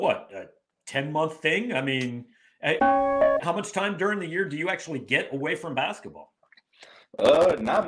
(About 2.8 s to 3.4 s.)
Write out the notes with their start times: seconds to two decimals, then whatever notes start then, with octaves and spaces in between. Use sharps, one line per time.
2.81 C#4 C#5
3.21 D#5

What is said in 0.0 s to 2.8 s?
what a ten month thing. I mean, eh,